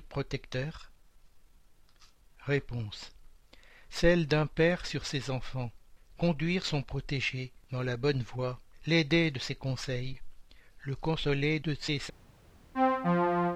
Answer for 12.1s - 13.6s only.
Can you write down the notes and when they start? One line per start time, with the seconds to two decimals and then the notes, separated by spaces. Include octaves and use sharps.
12.75 C4
13.04 F3